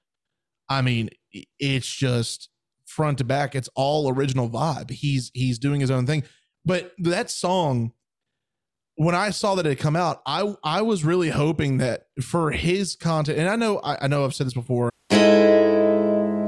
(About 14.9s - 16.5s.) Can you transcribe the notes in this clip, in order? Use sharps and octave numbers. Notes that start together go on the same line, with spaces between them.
G#2 G#3 E4 A4 D#5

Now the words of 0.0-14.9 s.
I mean, it's just front to back it's all original vibe. He's he's doing his own thing. But that song when I saw that it had come out, I I was really hoping that for his content, and I know I, I know I've said this before.